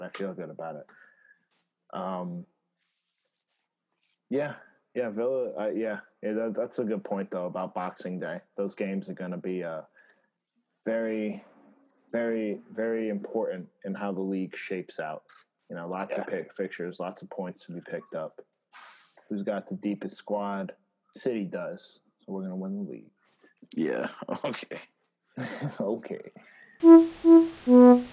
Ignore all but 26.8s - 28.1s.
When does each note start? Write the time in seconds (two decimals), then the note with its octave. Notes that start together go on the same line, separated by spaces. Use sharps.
26.82 E4
27.24 E4
27.66 B3